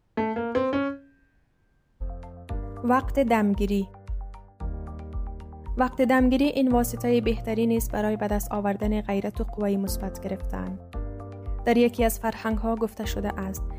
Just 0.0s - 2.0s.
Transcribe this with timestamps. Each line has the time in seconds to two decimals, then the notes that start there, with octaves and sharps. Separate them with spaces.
0.17 A3
0.36 A#3
0.55 C4
0.73 C#4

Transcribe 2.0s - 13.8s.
وقت دمگیری وقت دمگیری این واسطه بهتری است برای به دست آوردن غیرت و قوی مثبت گرفتن. در یکی از فرهنگ ها گفته شده است